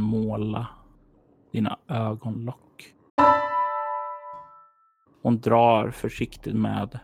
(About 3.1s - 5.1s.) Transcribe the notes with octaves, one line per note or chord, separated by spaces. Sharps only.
D5 A5 B5 E6 A6